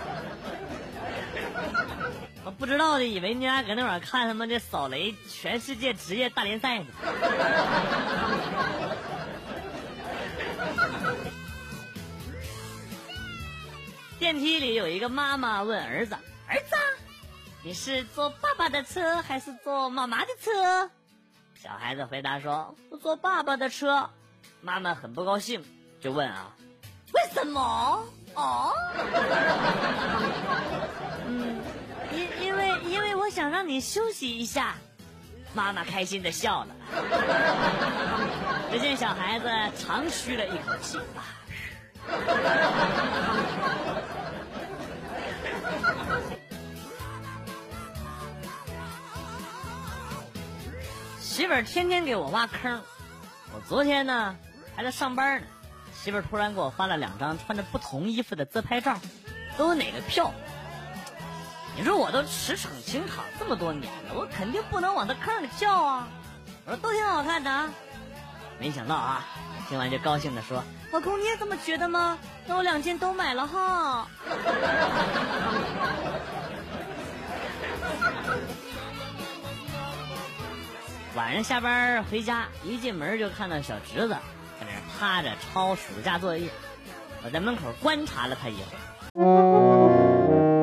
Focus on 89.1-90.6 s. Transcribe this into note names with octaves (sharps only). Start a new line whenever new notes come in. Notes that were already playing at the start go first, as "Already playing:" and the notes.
F#3 F4
G4
B2 G#4
F#4
E4
F#2 F4
D#3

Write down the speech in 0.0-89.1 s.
我不知道的以为你俩搁那块看他妈的扫雷全世界职业大联赛呢。电梯里有一个妈妈问儿子：“儿子，你是坐爸爸的车还是坐妈妈的车？”小孩子回答说：“我坐爸爸的车。”妈妈很不高兴，就问啊：“为什么？”哦，嗯，因因为因为我想让你休息一下。妈妈开心的笑了。只见小孩子长吁了一口气，媳妇儿天天给我挖坑，我昨天呢还在上班呢，媳妇儿突然给我发了两张穿着不同衣服的自拍照，都有哪个票？你说我都驰骋情场这么多年了，我肯定不能往他坑里跳啊！我说都挺好看的，啊，没想到啊，听完就高兴的说：“老公你也这么觉得吗？那我两件都买了哈。”晚上下班回家，一进门就看到小侄子在那趴着抄暑假作业。我在门口观察了他一会儿，